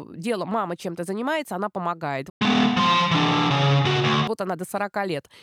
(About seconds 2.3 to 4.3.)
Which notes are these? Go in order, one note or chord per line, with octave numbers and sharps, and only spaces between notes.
G#3 B3
F3 C6
E3 D4
C#3
A#2 F#4
D2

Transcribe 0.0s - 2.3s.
дело, мама чем-то занимается, она помогает.